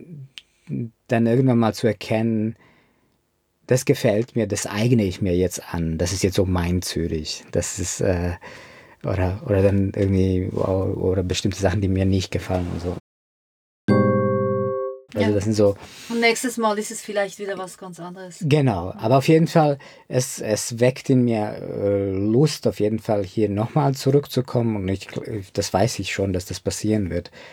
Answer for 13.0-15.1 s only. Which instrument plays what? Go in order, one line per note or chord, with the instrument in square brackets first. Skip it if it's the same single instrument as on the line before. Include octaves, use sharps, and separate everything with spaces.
[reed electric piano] G#2 B2 G3 [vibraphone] G4 C5 C#6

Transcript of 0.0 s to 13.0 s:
dann irgendwann mal zu erkennen, das gefällt mir, das eigne ich mir jetzt an. Das ist jetzt so mein Zürich. Das ist, äh, oder, oder dann irgendwie oder bestimmte Sachen, die mir nicht gefallen und so.